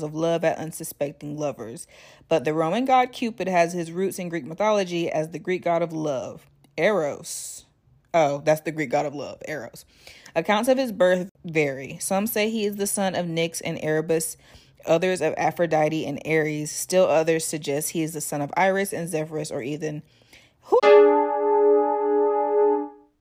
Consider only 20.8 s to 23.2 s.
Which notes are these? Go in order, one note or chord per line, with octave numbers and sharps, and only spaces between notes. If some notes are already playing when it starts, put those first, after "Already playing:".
D4 G#4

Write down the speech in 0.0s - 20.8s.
of love at unsuspecting lovers. But the Roman god Cupid has his roots in Greek mythology as the Greek god of love, Eros. Oh, that's the Greek god of love, Eros. Accounts of his birth vary. Some say he is the son of Nyx and Erebus, others of Aphrodite and Ares. Still others suggest he is the son of Iris and Zephyrus, or even who